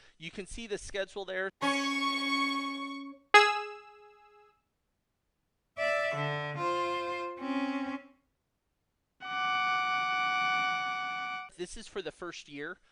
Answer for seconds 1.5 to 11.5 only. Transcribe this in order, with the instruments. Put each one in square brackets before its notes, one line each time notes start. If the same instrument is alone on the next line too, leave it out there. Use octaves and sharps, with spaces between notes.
[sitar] C#4 [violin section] C#6
[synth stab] G#4 E6
[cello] D5 E5
D3
F4 C5
C4 C#4
[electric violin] F#5 D6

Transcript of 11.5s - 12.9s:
This is for the first year.